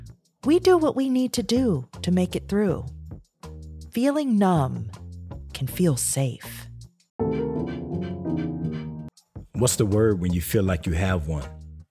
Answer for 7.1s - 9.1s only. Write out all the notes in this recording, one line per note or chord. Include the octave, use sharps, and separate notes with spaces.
D2 C3 D#3 A4
A#4
E2 C#3 F3 E4
F#2 C#3 F3
E2 C#3 E3 D#4
D#2 D#3